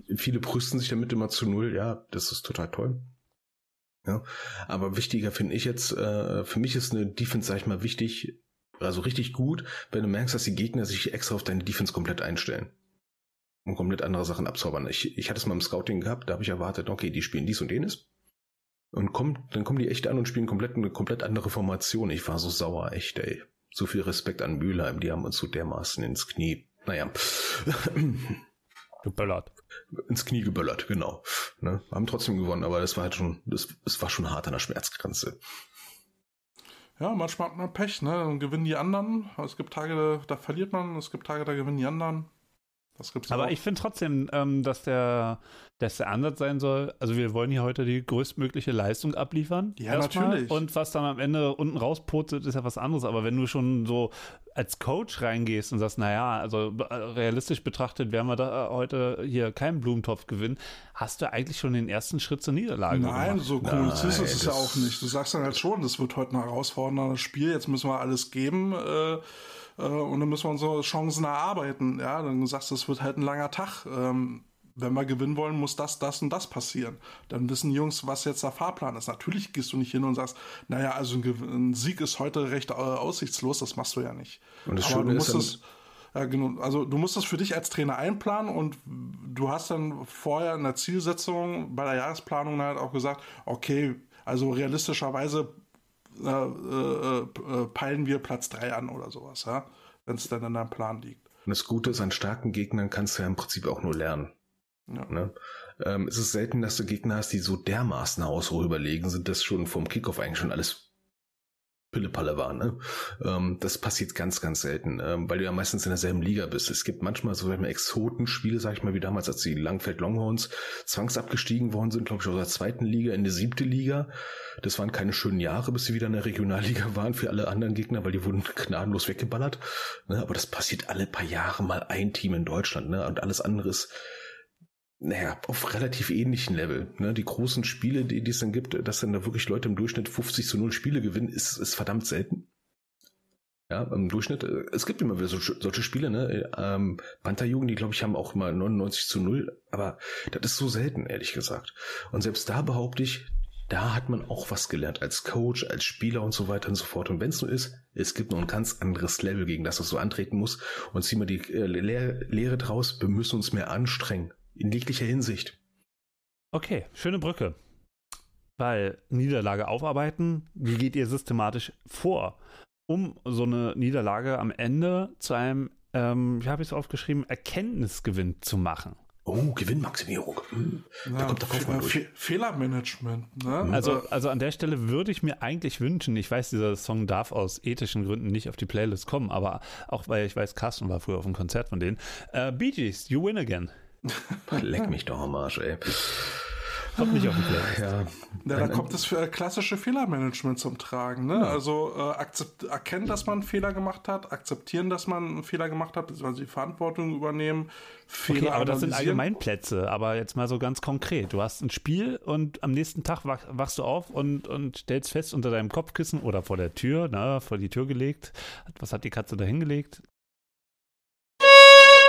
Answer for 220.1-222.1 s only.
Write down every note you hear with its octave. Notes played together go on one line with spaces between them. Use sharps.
C#5